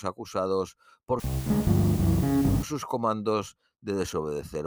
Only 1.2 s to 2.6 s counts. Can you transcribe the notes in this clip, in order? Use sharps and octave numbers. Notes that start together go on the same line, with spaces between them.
C2
D2 G#3
G1 D2 G2 F3
C2 F#2 E3
C#3
G#1 G2 C3